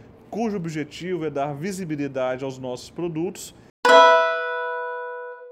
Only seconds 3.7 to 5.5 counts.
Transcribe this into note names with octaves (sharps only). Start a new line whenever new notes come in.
B4 E5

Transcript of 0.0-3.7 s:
cujo objetivo é dar visibilidade aos nossos produtos